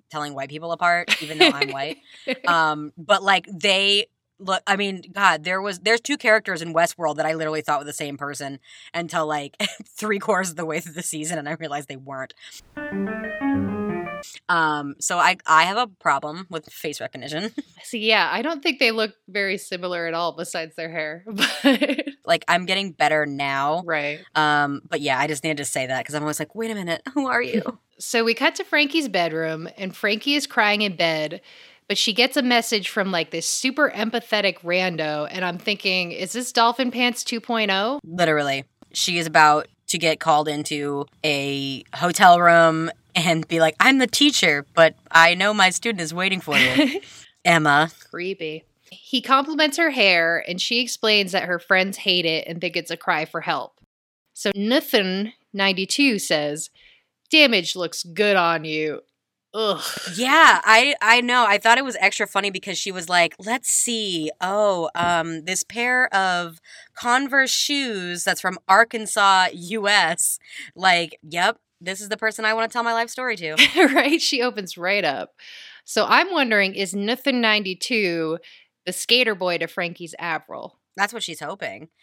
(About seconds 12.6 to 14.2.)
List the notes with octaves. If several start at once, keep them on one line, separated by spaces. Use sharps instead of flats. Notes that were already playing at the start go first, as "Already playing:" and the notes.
D4
G3
A3
D#5
C#4
G2
G#3
F3
D5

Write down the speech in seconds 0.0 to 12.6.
telling white people apart, even though I'm white. Um, but like they look, I mean, God, there was there's two characters in Westworld that I literally thought were the same person until like three quarters of the way through the season, and I realized they weren't.